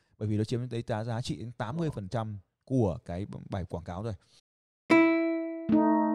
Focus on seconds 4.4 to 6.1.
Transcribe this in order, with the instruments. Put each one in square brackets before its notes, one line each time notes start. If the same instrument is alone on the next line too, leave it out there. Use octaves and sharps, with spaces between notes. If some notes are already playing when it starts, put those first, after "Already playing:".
[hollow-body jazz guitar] E4
[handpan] A3 D#4